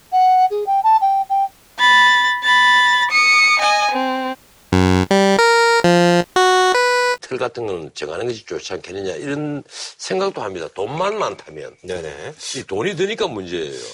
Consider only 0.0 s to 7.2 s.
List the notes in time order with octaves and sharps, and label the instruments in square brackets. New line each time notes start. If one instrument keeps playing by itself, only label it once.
[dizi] F#5
G#4
G5
A5
G5
G5
[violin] B5 A6
B5 A6
D#6 C#7
D#5 G#5
C4
[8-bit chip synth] F#2
G3
A#4
F3
F#4
B4